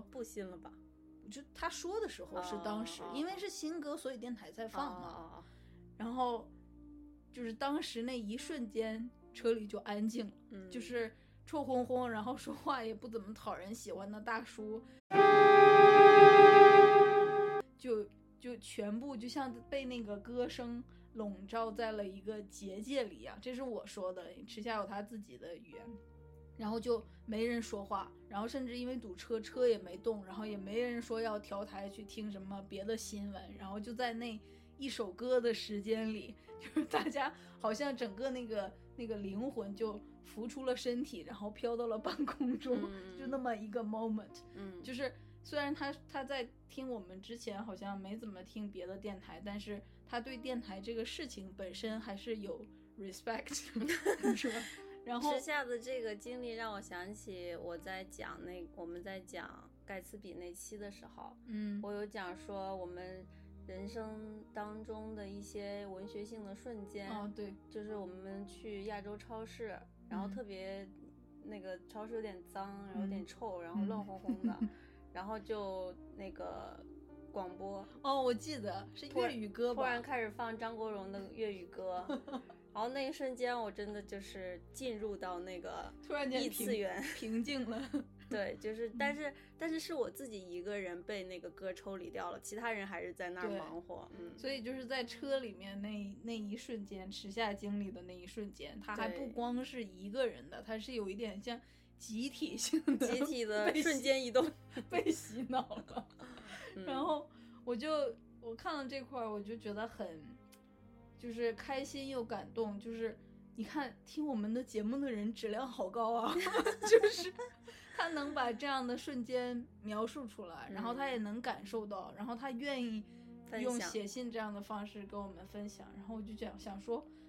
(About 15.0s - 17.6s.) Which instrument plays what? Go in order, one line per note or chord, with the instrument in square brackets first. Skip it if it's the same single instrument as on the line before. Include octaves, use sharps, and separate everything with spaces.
[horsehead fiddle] G4 G#4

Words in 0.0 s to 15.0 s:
不新了吧？就他说的时候是当时，哦因为是新歌，所以电台在放嘛。啊然后就是当时那一瞬间，车里就安静了，嗯，就是臭烘烘，然后说话也不怎么讨人喜欢的大叔，